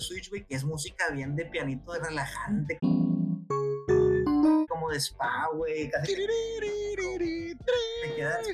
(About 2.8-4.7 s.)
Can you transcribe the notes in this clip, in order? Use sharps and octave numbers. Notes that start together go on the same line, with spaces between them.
E3 F3 G3 B3 C#4
C#3 G#4 C#6
D#2 C3 G3 F#4 G#4 A6
A1 D4 F#5 C6
D#4 D5 D#5 A#5 B5